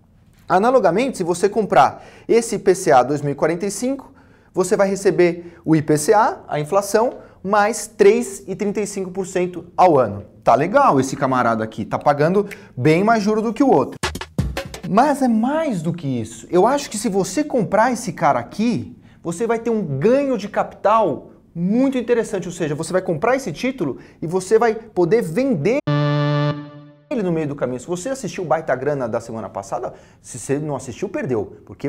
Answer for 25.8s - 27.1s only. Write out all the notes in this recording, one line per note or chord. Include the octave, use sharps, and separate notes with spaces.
D3